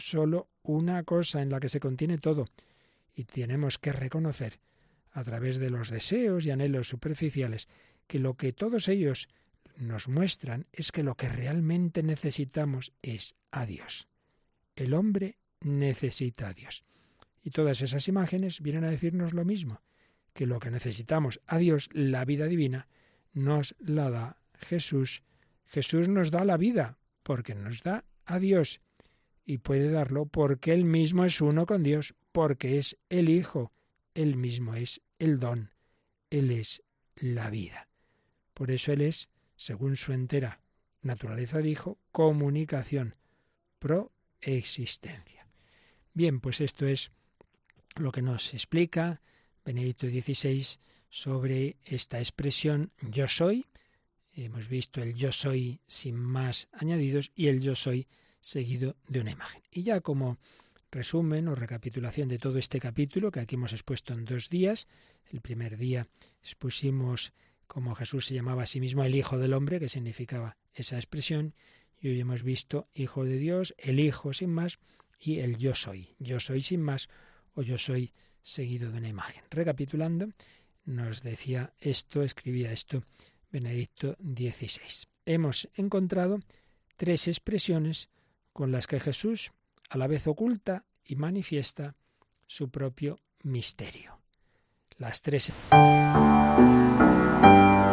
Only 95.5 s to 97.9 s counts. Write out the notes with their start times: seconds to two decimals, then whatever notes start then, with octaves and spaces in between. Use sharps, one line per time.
95.72 D3 G5
96.14 D2
96.58 B2
97.00 B1
97.43 G2 G5